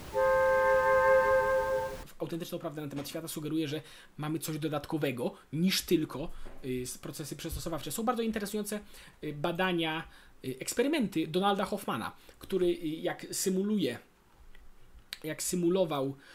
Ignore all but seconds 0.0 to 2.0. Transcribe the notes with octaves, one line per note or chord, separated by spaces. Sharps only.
G#4 C5 A5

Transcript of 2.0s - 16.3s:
autentyczną prawdę na temat świata sugeruje, że mamy coś dodatkowego niż tylko y, procesy przystosowawcze. Są bardzo interesujące y, badania, eksperymenty Donalda Hoffmana, który jak symuluje jak symulował